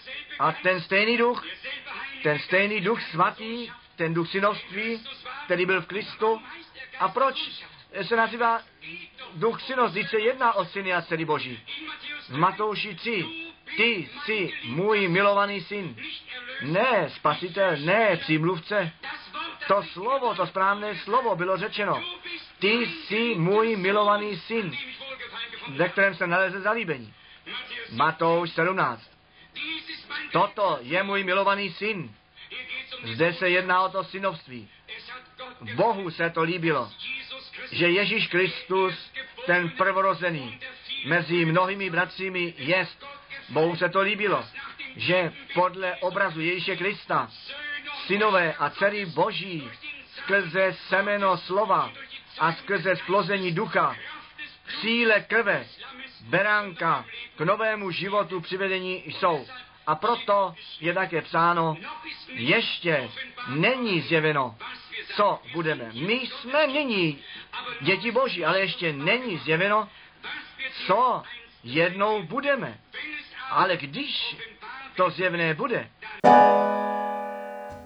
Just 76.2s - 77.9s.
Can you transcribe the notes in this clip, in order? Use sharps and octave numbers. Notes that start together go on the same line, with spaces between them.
G#3 B3 D5 F#5 G#5